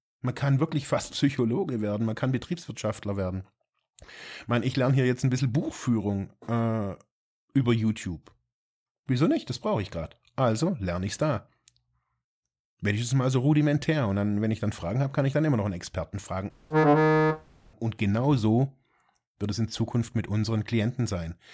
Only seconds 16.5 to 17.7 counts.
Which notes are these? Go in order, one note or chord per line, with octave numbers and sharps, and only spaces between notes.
D#3
D3
D#3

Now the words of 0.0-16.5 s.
Man kann wirklich fast Psychologe werden, man kann Betriebswirtschaftler werden. Ich meine, ich lerne hier jetzt ein bisschen Buchführung äh, über YouTube. Wieso nicht? Das brauche ich gerade. Also lerne ich's da. Wenn ich es mal so rudimentär und dann, wenn ich dann Fragen habe, kann ich dann immer noch einen Experten fragen.